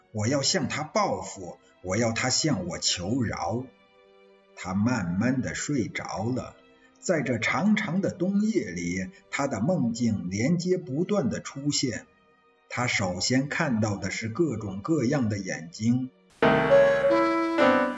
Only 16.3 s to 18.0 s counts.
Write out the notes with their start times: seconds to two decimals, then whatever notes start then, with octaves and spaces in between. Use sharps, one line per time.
16.42 C2 D#3 A3
16.69 C#5
17.09 E4
17.58 B3 C4 D4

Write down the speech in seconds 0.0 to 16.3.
我要向他报复，我要他向我求饶。他慢慢的睡着了，在这长长的冬夜里，他的梦境连接不断的出现。他首先看到的是各种各样的眼睛，